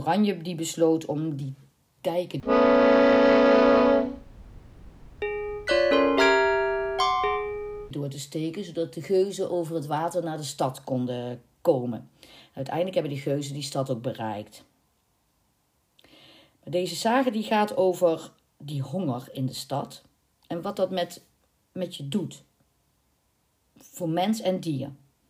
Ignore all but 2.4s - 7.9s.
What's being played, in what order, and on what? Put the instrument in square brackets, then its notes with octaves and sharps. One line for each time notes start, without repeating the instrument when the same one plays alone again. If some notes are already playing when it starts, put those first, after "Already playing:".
[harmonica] A3 B3 C#4
[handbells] G#4
F4 C#5 D5 F#6 B6
C#4 A4 A#4 C6
G4 E5 A#5 F6 G#6 D7
F#5 C6 D6
G#4